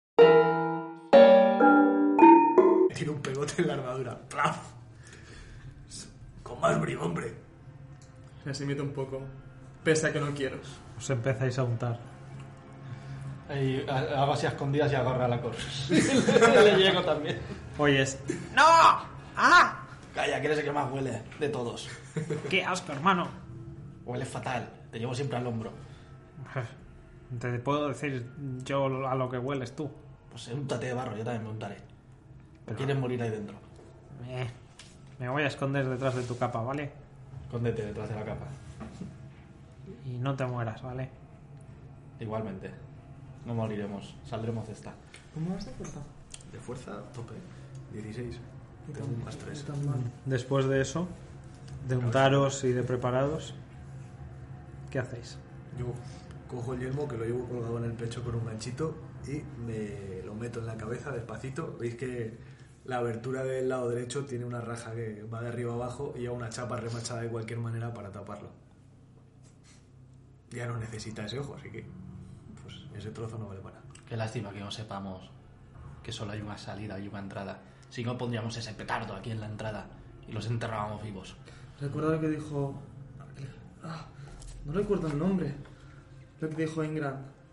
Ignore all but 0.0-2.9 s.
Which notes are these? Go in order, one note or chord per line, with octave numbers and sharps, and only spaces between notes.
E3 A#4
G3 A#3 C#5
D4 B4
E4 A5
F#4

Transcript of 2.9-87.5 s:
tiro un pegote en la armadura. ¡Plaf! Con más. Y así meto un poco. Pese a que no quiero. Os empezáis a untar. Ahí, ha- hago así a escondidas y agarro a la cor. le llego también. Oyes, Calla, que eres el que más huele de todos. ¡qué asco, hermano! Huele fatal. Te llevo siempre al hombro. Te puedo decir yo a lo que hueles tú. Pues untate de barro, yo también me untaré. ¿O quieres morir ahí dentro? Eh, me voy a esconder detrás de tu capa, ¿vale? Escóndete detrás de la capa. Y no te mueras, ¿vale? Igualmente. No moriremos. Saldremos de esta. ¿Cómo vas de fuerza? De fuerza, tope. 16. Tengo un más 3. Tan mal. Después de eso, de untaros y de preparados, ¿qué hacéis? Yo cojo el yelmo que lo llevo colgado en el pecho con un ganchito y me lo meto en la cabeza despacito. Veis que la abertura del lado derecho tiene una raja que va de arriba abajo y lleva una chapa remachada de cualquier manera para taparlo. Ya no necesita ese ojo, así que pues ese trozo no vale para nada. Qué lástima que no sepamos que solo hay una salida y una entrada. Si no, pondríamos ese petardo aquí en la entrada y los enterrábamos vivos. Recuerda lo que dijo. Ah, no recuerdo el nombre. Lo que dijo Ingram.